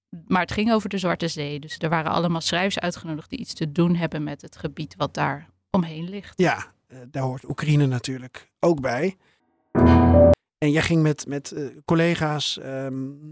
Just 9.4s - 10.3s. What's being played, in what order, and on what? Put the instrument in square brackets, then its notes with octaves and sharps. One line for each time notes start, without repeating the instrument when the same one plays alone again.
[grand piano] F1 E2 B2 B3 E4
[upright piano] D5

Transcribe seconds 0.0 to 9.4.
maar het ging over de Zwarte Zee. Dus er waren allemaal schrijvers uitgenodigd die iets te doen hebben met het gebied wat daar omheen ligt. Ja, eh, daar hoort Oekraïne natuurlijk ook bij.